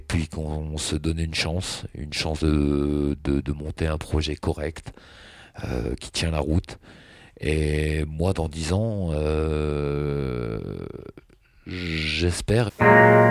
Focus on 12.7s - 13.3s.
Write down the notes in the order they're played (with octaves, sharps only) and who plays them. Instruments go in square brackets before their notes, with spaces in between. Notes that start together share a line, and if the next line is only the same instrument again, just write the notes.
[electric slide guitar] A#2 F#3 A#3 [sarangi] G#3